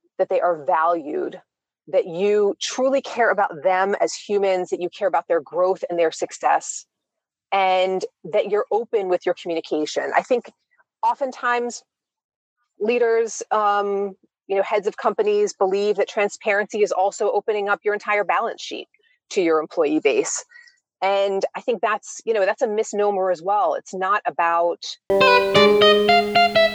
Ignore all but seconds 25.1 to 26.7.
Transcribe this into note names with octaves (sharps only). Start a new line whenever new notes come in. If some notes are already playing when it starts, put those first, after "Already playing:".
Already playing: G3
C5
B4
G#3 D5
D#5
F5
F5
E5